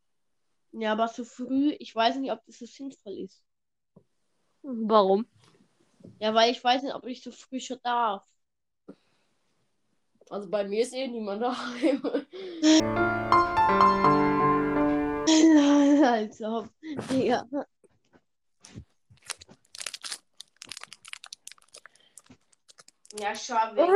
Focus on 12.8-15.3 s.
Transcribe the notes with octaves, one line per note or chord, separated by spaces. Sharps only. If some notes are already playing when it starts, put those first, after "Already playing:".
Already playing: A2 D4
F4
F4 C6
A5
G3
C6
D3 C6
D3
D4